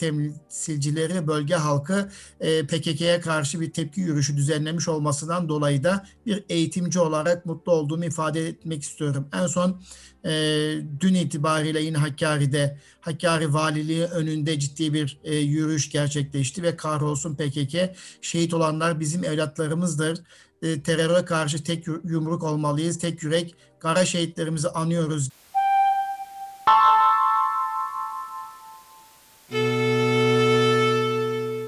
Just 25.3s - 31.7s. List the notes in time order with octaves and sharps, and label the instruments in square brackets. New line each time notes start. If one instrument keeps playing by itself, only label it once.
[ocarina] G5
[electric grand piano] A5 C6 C#6 E6
[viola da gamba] B2 A4